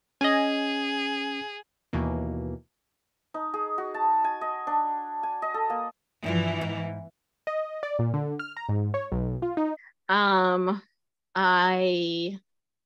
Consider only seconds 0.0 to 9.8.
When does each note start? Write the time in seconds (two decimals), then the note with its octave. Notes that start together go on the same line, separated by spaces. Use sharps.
0.21 C#4 G#4 D#5 G#5
1.93 D#2 B2 E3 A#3
3.34 D#4
3.54 G#4
3.78 F#4
3.94 A5
4.24 G#5
4.41 D#5
4.67 D4
5.23 G#5
5.42 D#5
5.54 A4
5.70 A#3
6.24 G2 B2 E3 F3
6.61 G#2
7.47 D#5
7.83 D5
7.99 A#2
8.14 D3
8.39 F6
8.57 A#5
8.69 G#2
8.94 C#5
9.12 B1
9.42 F4
9.57 D#4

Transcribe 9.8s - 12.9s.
Um, I